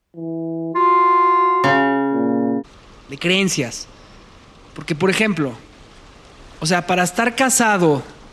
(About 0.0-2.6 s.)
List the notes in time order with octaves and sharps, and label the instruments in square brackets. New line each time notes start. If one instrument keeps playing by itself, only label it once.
[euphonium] E3
[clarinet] F4 [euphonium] F#4
[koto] C#3
[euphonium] A#2